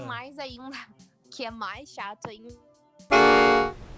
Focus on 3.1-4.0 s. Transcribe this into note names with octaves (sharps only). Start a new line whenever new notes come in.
D3 A#3 D4 F#4 G#4 F5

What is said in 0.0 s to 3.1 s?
mais ainda, que é mais chato ainda,